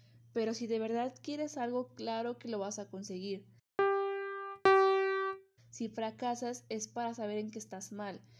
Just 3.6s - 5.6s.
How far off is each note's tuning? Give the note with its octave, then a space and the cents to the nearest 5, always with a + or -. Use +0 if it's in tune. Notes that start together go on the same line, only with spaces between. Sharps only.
G4 +10
G4 -30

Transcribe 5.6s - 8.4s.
Si fracasas es para saber en qué estás mal